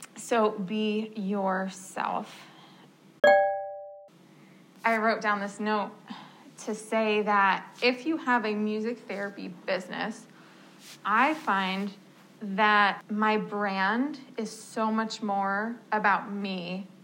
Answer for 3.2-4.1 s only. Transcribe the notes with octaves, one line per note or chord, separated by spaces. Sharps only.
D5 G5